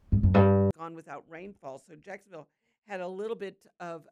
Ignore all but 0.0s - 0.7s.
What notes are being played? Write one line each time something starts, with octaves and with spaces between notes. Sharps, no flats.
G2
F#2
G2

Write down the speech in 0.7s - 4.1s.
gone without rainfall. So Jacksonville had a little bit of